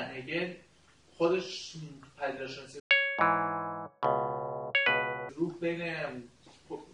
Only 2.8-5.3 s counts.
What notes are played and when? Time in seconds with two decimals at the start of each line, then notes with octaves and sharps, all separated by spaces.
2.91 C#5
3.19 G#2 E3
4.03 C#2 B2
4.75 C#5
4.86 C#2 B2 B4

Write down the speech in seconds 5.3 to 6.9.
روح بین